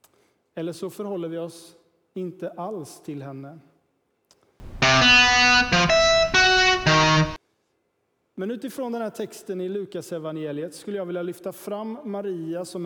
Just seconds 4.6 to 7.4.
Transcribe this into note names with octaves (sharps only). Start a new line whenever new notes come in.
C3
B3
F3
E5
F#4
D#3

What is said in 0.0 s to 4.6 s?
Eller så förhåller vi oss inte alls till henne.